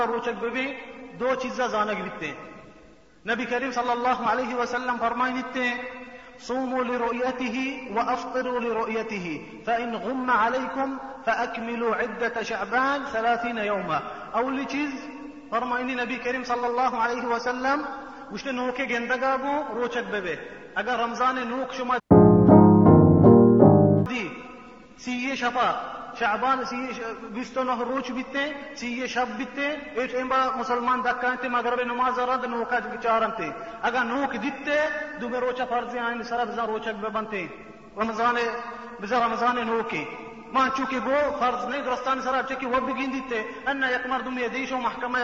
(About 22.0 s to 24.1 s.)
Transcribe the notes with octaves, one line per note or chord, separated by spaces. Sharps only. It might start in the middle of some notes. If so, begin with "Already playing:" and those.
A#1 G#2 F3 G#3
G#2 F3 G#3 D#4
G1 F2 D#3 A#3 F4
A#2 G3 A#3 F4
G#2 D#3 G3 D4 G#4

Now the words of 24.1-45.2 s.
دی سی شفا. شعبان سی بیستو نہ روچ بیتے، سی شب بیتے ایٹ ایمبا مسلمان دکانتے مغرب نماز رد نوکا چارنتے اگر نوک دیتے، دو میں روچا فرض آئین سرف روچک بے بنتے رمضان، بزا رمضان نوکی ما چوکی گو فرض نہیں درستان سرا چکی وہ بگین دیتے ان یک مردم یہ و محکمہ